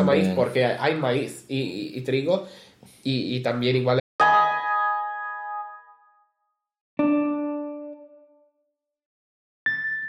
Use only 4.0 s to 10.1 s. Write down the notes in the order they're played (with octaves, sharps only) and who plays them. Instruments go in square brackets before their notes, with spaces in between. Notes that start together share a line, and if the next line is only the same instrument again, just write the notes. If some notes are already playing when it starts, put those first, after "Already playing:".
[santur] D#5 G#5 B5
[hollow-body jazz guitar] D4
[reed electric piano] A6